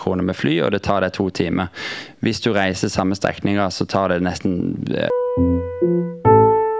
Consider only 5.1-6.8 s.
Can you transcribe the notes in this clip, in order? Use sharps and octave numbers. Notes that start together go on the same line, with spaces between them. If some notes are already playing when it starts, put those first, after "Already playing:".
Already playing: B4
F2
F3
A1 A4